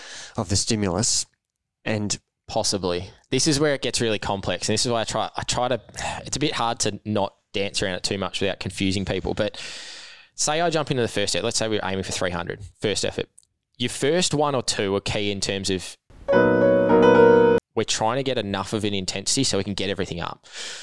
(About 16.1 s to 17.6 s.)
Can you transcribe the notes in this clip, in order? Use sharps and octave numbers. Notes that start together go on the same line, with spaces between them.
C#5
A#2 F#3 B3 D#4 B4
C#5
A#2 F#3 B3 D#4 A#4
B4
A#4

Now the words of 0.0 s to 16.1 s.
of the stimulus, and Possibly. This is where it gets really complex, and this is why I try. I try to. It's a bit hard to not dance around it too much without confusing people, but say I jump into the first effort. Let's say we're aiming for 300, first effort. Your first one or two are key in terms of